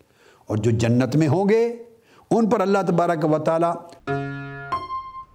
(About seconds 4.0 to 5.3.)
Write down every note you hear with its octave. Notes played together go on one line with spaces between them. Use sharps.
C#3
C6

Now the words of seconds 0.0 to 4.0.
اور جو جنت میں ہوں گے، ان پر اللہ تبارک و تعالی